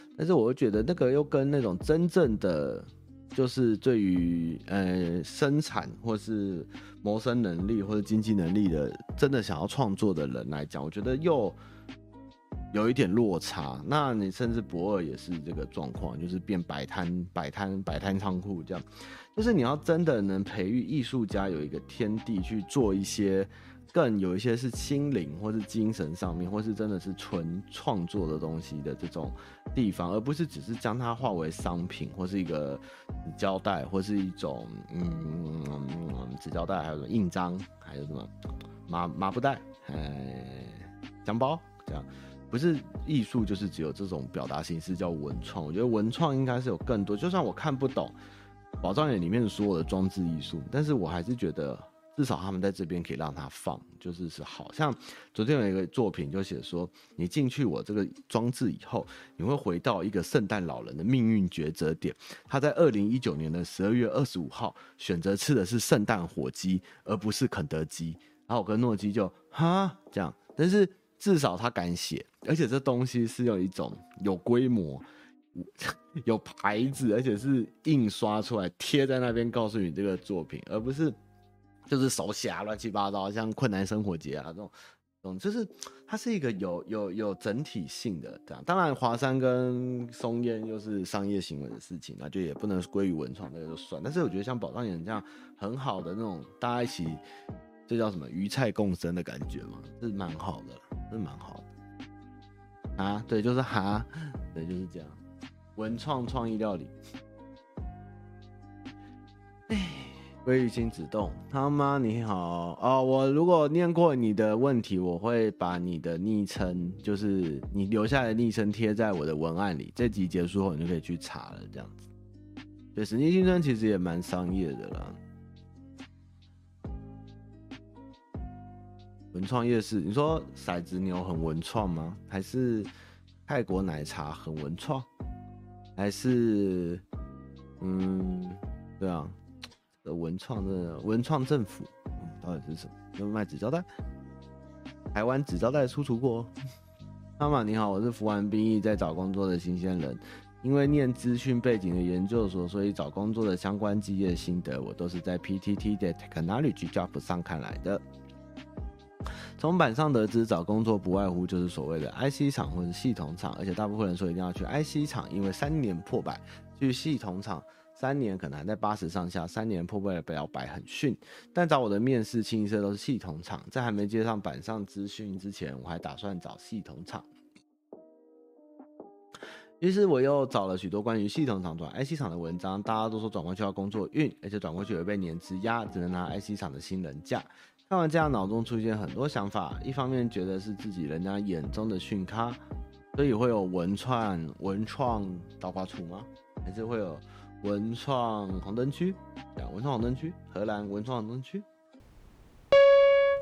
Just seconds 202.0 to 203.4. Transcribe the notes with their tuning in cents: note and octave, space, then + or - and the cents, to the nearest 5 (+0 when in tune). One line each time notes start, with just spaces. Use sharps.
C#5 +5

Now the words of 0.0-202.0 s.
但是我觉得那个又跟那种真正的，就是对于呃生产或是谋生能力或者经济能力的，真的想要创作的人来讲，我觉得又有一点落差。那你甚至博尔也是这个状况，就是变摆摊、摆摊、摆摊仓库这样。就是你要真的能培育艺术家有一个天地去做一些。更有一些是心灵或是精神上面，或是真的是纯创作的东西的这种地方，而不是只是将它化为商品，或是一个胶带，或是一种嗯纸胶带，还有什么印章，还有什么麻麻布袋，哎，奖包这样，不是艺术，就是只有这种表达形式叫文创。我觉得文创应该是有更多，就算我看不懂宝藏岩里面所有的装置艺术，但是我还是觉得。至少他们在这边可以让他放，就是是好像昨天有一个作品就写说，你进去我这个装置以后，你会回到一个圣诞老人的命运抉择点。他在二零一九年的十二月二十五号选择吃的是圣诞火鸡，而不是肯德基。然后我跟诺基就哈这样，但是至少他敢写，而且这东西是有一种有规模、有牌子，而且是印刷出来贴在那边，告诉你这个作品，而不是。就是手写啊，乱七八糟，像困难生活节啊这种，这种就是它是一个有有有整体性的这样。当然，华山跟松烟又是商业行为的事情，那就也不能归于文创，那个就算。但是我觉得像宝藏岩这样很好的那种，大家一起，这叫什么鱼菜共生的感觉嘛，是蛮好的，是蛮好的。啊，对，就是哈，对，就是这样，文创创意料理。哎。鲑鱼亲子丼，汤妈你好哦，我如果念过你的问题，我会把你的昵称，就是你留下的昵称贴在我的文案里。这集结束后，你就可以去查了。这样子，对，神经新村其实也蛮商业的啦。文创夜市，你说骰子牛很文创吗？还是泰国奶茶很文创？还是嗯，对啊。的文创的文创政府，嗯，到底是什么？就卖纸胶带？台湾纸胶带出处过。妈妈你好，我是服完兵役在找工作的新鲜人，因为念资讯背景的研究所，所以找工作的相关经验心得，我都是在 PTT 的 Technology Job 上看来的。从板上得知，找工作不外乎就是所谓的 IC 厂或者系统厂，而且大部分人说一定要去 IC 厂，因为三年破百；去系统厂。三年可能还在八十上下，三年破不了百很逊。但找我的面试清一色都是系统厂，在还没接上板上资讯之前，我还打算找系统厂。于是我又找了许多关于系统厂转 IC 厂的文章，大家都说转过去要工作运，而且转过去会被年资压，只能拿 IC 厂的新人价。看完这样，脑中出现很多想法，一方面觉得是自己人家眼中的逊咖，所以会有文创文创倒挂处吗？还是会有文创红灯区？讲文创红灯区，荷兰文创红灯区。